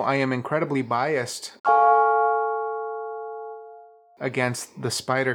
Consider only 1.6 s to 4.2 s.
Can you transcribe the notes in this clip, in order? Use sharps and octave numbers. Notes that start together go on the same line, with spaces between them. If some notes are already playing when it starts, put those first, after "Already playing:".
A4 F5 G#5 C#6 F6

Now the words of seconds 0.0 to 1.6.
I am incredibly biased